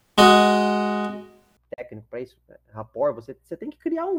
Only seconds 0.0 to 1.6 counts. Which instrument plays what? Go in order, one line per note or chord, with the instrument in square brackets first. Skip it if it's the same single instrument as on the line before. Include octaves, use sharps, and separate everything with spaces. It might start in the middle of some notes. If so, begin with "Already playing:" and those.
[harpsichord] G#3 F#4 D#5